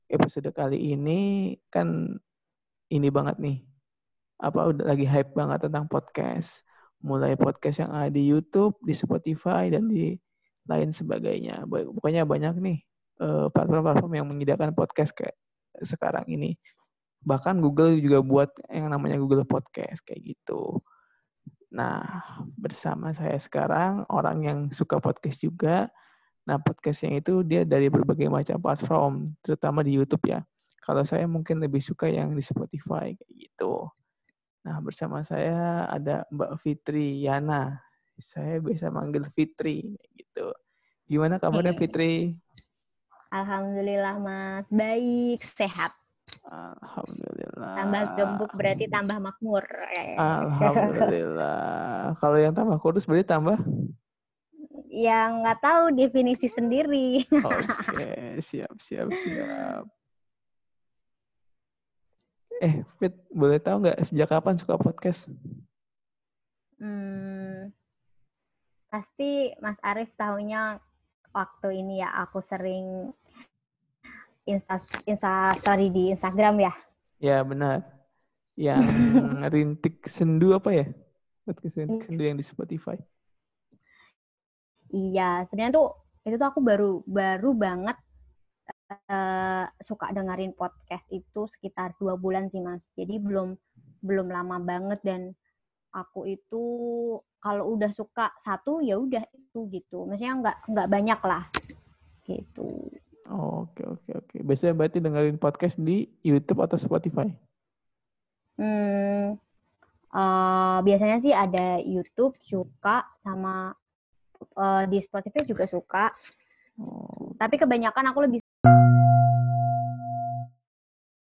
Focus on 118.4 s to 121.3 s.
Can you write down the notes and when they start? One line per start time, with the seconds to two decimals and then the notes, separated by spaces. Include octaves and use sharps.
118.64 B2 F5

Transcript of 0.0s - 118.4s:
episode kali ini kan ini banget nih. Apa udah lagi hype banget tentang podcast. Mulai podcast yang ada di YouTube, di Spotify dan di lain sebagainya. Pokoknya banyak nih eh, platform-platform yang menyediakan podcast kayak sekarang ini. Bahkan Google juga buat yang namanya Google Podcast kayak gitu. Nah, bersama saya sekarang orang yang suka podcast juga Nah, podcastnya itu dia dari berbagai macam platform, terutama di YouTube ya. Kalau saya mungkin lebih suka yang di Spotify kayak gitu. Nah, bersama saya ada Mbak Fitri Yana. Saya bisa manggil Fitri gitu. Gimana kabarnya Fitri? Alhamdulillah Mas, baik, sehat. Alhamdulillah. Tambah gembuk berarti tambah makmur. Alhamdulillah. Kalau yang tambah kurus berarti tambah yang nggak tahu definisi sendiri. Oke, siap, siap, siap. Eh, Fit, boleh tahu nggak sejak kapan suka podcast? Hmm, pasti Mas Arief tahunya waktu ini ya aku sering insta, insta story di Instagram ya. Ya benar. Yang rintik sendu apa ya? Podcast rintik sendu yang di Spotify. Iya, sebenarnya tuh itu tuh aku baru baru banget uh, suka dengerin podcast itu sekitar dua bulan sih mas. Jadi belum belum lama banget dan aku itu kalau udah suka satu ya udah itu gitu. Maksudnya nggak nggak banyak lah gitu. Oh, oke oke oke. Biasanya berarti dengerin podcast di YouTube atau Spotify? Hmm, uh, biasanya sih ada YouTube suka sama uh, di Spotify juga suka. Oh. Tapi kebanyakan aku lebih